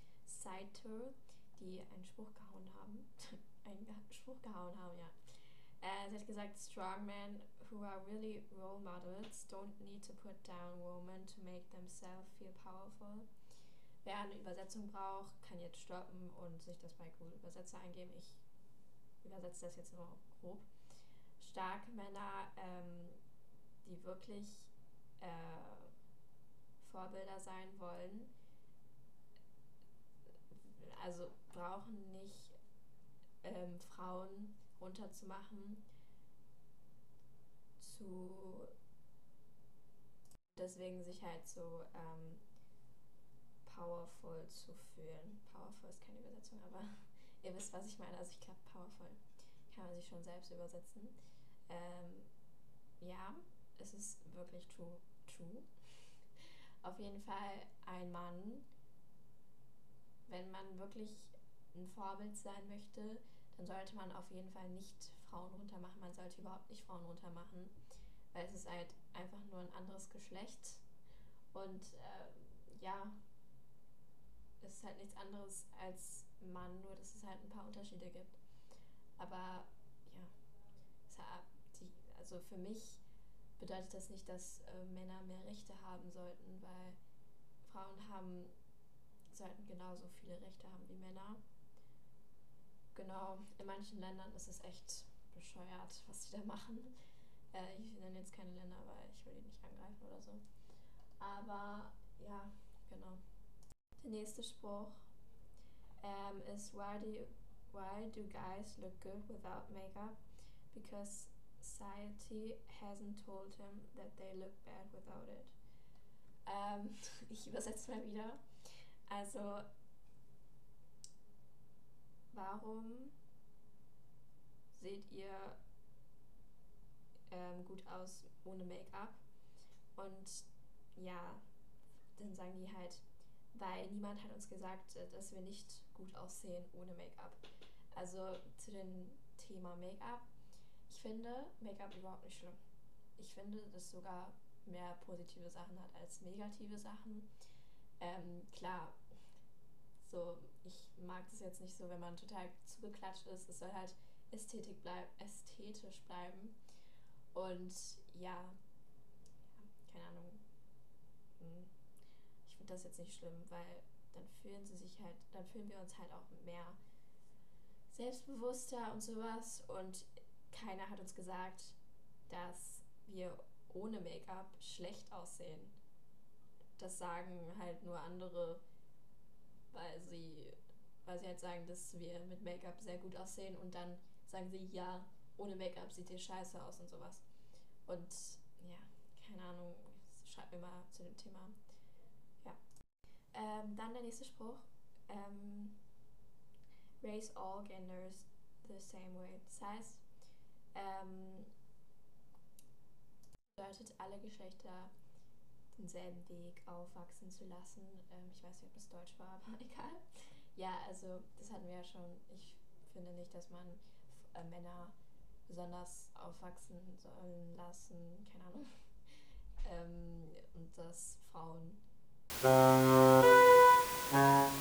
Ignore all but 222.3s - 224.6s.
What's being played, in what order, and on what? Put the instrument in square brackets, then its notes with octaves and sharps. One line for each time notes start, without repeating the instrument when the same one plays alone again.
[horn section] C3
B4
C#3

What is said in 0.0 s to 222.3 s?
Seite, die einen Spruch gehauen haben. einen Spruch gehauen haben, ja. Äh, sie hat gesagt, strong men who are really role models don't need to put down women to make themselves feel powerful. Wer eine Übersetzung braucht, kann jetzt stoppen und sich das bei Google Übersetzer eingeben. Ich übersetze das jetzt nur grob. Starke Männer, ähm, die wirklich äh, Vorbilder sein wollen, also brauchen nicht ähm, Frauen runterzumachen, zu deswegen sich halt so ähm, powerful zu fühlen. Powerful ist keine Übersetzung, aber ihr wisst, was ich meine. Also ich glaube, powerful kann man sich schon selbst übersetzen. Ähm, ja, es ist wirklich true. true. Auf jeden Fall ein Mann, wenn man wirklich ein Vorbild sein möchte, dann sollte man auf jeden Fall nicht Frauen runtermachen. Man sollte überhaupt nicht Frauen runtermachen, weil es ist halt einfach nur ein anderes Geschlecht. Und äh, ja, es ist halt nichts anderes als Mann, nur dass es halt ein paar Unterschiede gibt. Aber ja, also für mich bedeutet das nicht, dass äh, Männer mehr Rechte haben sollten, weil Frauen haben sollten genauso viele Rechte haben wie Männer. Genau, in manchen Ländern ist es echt bescheuert, was die da machen. Äh, ich nenne jetzt keine Länder, weil ich will die nicht angreifen oder so. Aber ja, genau. Der nächste Spruch ähm, ist why do, why do guys look good without makeup? Because society hasn't told them that they look bad without it. Ähm, ich übersetze mal wieder. Also warum seht ihr ähm, gut aus ohne Make-up? Und ja, dann sagen die halt, weil niemand hat uns gesagt, äh, dass wir nicht gut aussehen ohne Make-up. Also zu dem Thema Make-up. Ich finde Make-up überhaupt nicht schlimm. Ich finde, dass sogar mehr positive Sachen hat als negative Sachen. Ähm, klar, so, ich mag das jetzt nicht so, wenn man total zugeklatscht ist. Es soll halt Ästhetik bleib ästhetisch bleiben. Und ja, ja keine Ahnung. Hm, ich finde das jetzt nicht schlimm, weil dann fühlen sie sich halt, dann fühlen wir uns halt auch mehr selbstbewusster und sowas. Und keiner hat uns gesagt, dass wir ohne Make-up schlecht aussehen. das sagen halt nur andere, weil sie, weil sie halt sagen, dass wir mit Make-up sehr gut aussehen und dann sagen sie, ja, ohne Make-up sieht ihr scheiße aus und sowas. Und ja, keine Ahnung, schreibt mir mal zu dem Thema. Ja. Ähm, dann der nächste Spruch. Ähm, raise all genders the same way. Das heißt, ähm, bedeutet alle Geschlechter denselben Weg aufwachsen zu lassen. Ähm, ich weiß nicht, ob das Deutsch war, aber egal. Ja, also das hatten wir ja schon. Ich finde nicht, dass man äh, Männer besonders aufwachsen sollen lassen, keine Ahnung. ähm, und dass Frauen